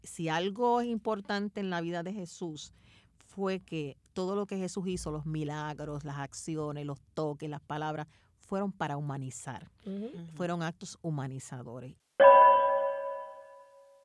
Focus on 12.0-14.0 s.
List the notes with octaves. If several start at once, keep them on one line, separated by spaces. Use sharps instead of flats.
C#5 D#5 G5 B5